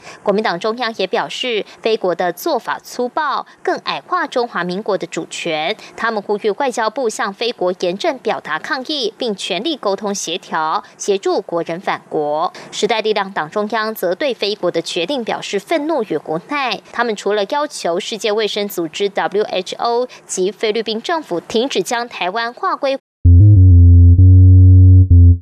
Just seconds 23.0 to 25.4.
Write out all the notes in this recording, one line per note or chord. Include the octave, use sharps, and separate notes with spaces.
F2
G#2
F#2
F2
F#2
F2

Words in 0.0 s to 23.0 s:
国民党中央也表示，非国的做法粗暴，更矮化中华民国的主权。他们呼吁外交部向非国严正表达抗议，并全力沟通协调，协助国人返国。时代力量党中央则对非国的决定表示愤怒与无奈。他们除了要求世界卫生组织 （WHO） 及菲律宾政府停止将台湾划归。